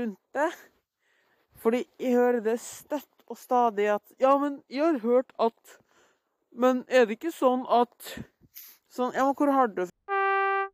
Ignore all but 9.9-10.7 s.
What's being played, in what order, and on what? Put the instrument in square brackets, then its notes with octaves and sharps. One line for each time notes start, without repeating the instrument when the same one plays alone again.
[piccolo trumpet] G4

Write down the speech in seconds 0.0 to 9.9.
rundt det. Fordi jeg hører det støtt og stadig at Ja, men jeg har hørt at Men er det ikke sånn at Sånn, ja, men hvor har du det